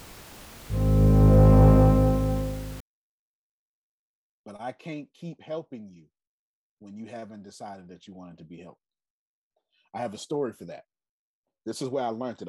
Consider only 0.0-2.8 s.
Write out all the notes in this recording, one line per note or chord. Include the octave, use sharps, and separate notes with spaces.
G#1 C4